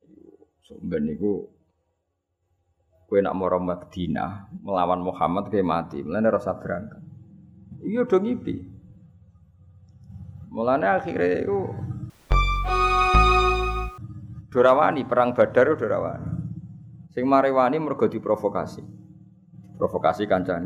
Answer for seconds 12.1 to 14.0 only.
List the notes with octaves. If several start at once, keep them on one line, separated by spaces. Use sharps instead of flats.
F#1 D6
F#4 D#6
A1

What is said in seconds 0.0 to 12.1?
Sampeyan niku kowe nak mara Madinah melawan Muhammad kayak mati, mulane rasa berangkat. Iya udah ngipi. Mulane akhirnya itu